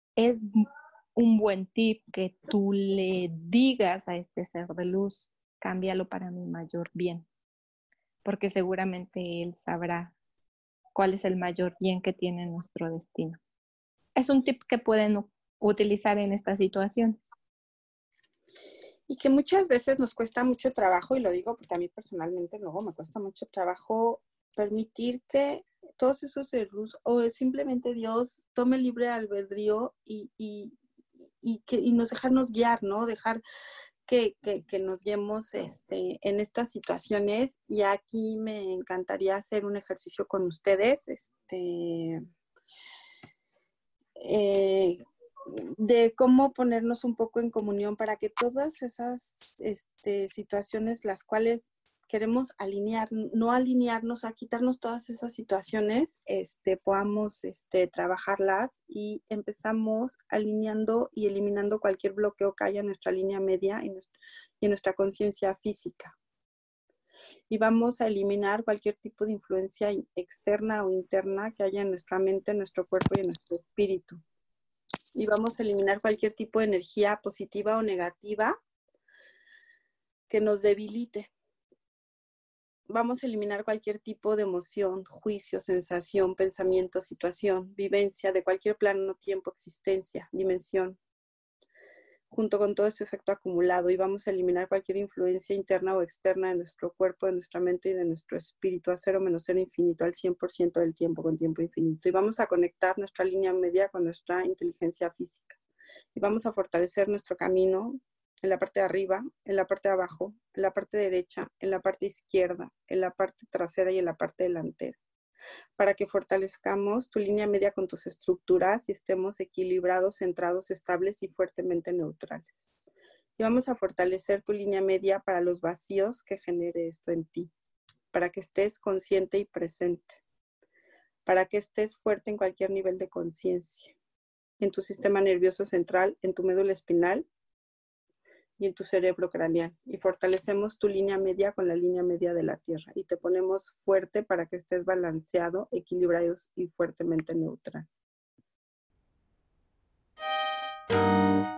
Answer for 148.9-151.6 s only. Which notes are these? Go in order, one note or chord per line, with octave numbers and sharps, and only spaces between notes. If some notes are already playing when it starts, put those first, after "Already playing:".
D#5 G5
G2 A#3 D#4 F#5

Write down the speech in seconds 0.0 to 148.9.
es un buen tip que tú le digas a este ser de luz, cámbialo para mi mayor bien, porque seguramente él sabrá cuál es el mayor bien que tiene nuestro destino. Es un tip que pueden utilizar en estas situaciones. Y que muchas veces nos cuesta mucho trabajo, y lo digo porque a mí personalmente luego me cuesta mucho trabajo permitir que todos esos luz o simplemente Dios tome libre albedrío y, y, que, y nos dejarnos guiar, ¿no? Dejar que, que, nos guiemos este, en estas situaciones. Y aquí me encantaría hacer un ejercicio con ustedes, este, eh, de cómo ponernos un poco en comunión para que todas esas este, situaciones, las cuales queremos alinear, no alinearnos, a quitarnos todas esas situaciones, este, podamos este, trabajarlas y empezamos alineando y eliminando cualquier bloqueo que haya en nuestra línea media y, en nuestra conciencia física. Y vamos a eliminar cualquier tipo de influencia externa o interna que haya en nuestra mente, en nuestro cuerpo y en nuestro espíritu. Y vamos a eliminar cualquier tipo de energía positiva o negativa que nos debilite. Vamos a eliminar cualquier tipo de emoción, juicio, sensación, pensamiento, situación, vivencia de cualquier plano, tiempo, existencia, dimensión, junto con todo ese efecto acumulado y vamos a eliminar cualquier influencia interna o externa de nuestro cuerpo, de nuestra mente y de nuestro espíritu a cero menos cero infinito al 100% del tiempo con tiempo infinito. Y vamos a conectar nuestra línea media con nuestra inteligencia física. Y vamos a fortalecer nuestro camino en la parte de arriba, en la parte de abajo, en la parte derecha, en la parte izquierda, en la parte trasera y en la parte delantera, para que fortalezcamos tu línea media con tus estructuras y estemos equilibrados, centrados, estables y fuertemente neutrales. Y vamos a fortalecer tu línea media para los vacíos que genere esto en ti, para que estés consciente y presente, para que estés fuerte en cualquier nivel de conciencia, en tu sistema nervioso central, en tu médula espinal y en tu cerebro craneal. Y fortalecemos tu línea media con la línea media de la Tierra. Y te ponemos fuerte para que estés balanceado, equilibrado y fuertemente neutral.